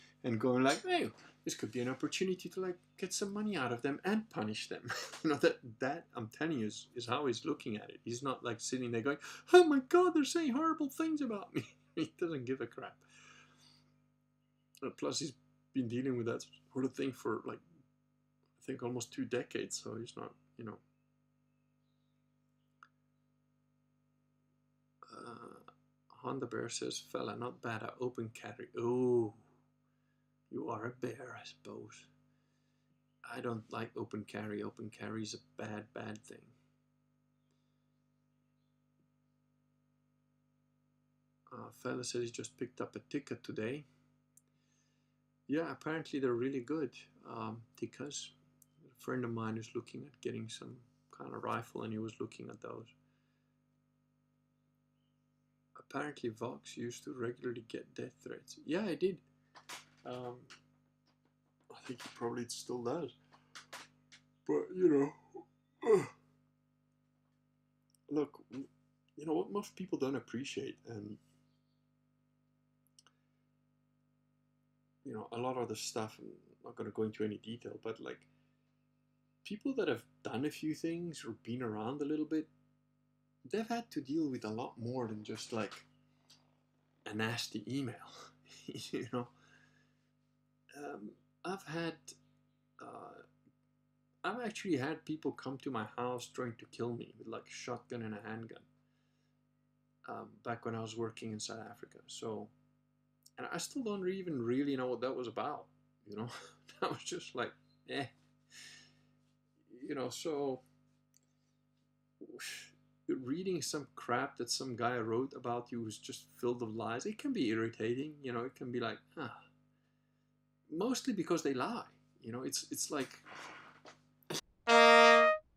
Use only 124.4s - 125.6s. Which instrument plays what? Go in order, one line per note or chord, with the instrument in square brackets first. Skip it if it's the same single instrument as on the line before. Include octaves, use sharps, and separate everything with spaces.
[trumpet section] A#3 [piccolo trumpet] D#5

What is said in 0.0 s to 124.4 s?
And going like hey this could be an opportunity to like get some money out of them and punish them. You know that that i'm telling you is, is how he's looking at it. He's not like sitting there going oh my god they're saying horrible things about me. He doesn't give a crap. Plus he's been dealing with that sort of thing for like i think almost two decades so he's not you know uh, Honda Bear says, fella, not bad at open carry. Oh, you are a bear, I suppose. I don't like open carry. Open carry is a bad, bad thing. Uh, fella says he just picked up a ticket today. Yeah, apparently they're really good um, Tikkas. A friend of mine is looking at getting some kind of rifle and he was looking at those. Apparently Vox used to regularly get death threats. Yeah, I did. Um, I think he probably still does. But you know, look, you know what most people don't appreciate, and you know, a lot of the stuff. I'm not going to go into any detail, but like people that have done a few things or been around a little bit, they've had to deal with a lot more than just like a nasty email. you know, um, I've had, uh, I've actually had people come to my house trying to kill me with like a shotgun and a handgun. Um, back when I was working in South Africa, so, and I still don't even really know what that was about. You know, that was just like, eh. You know, so reading some crap that some guy wrote about you who's just filled with lies, it can be irritating. You know, it can be like, ah. Mostly because they lie. You know, it's it's like at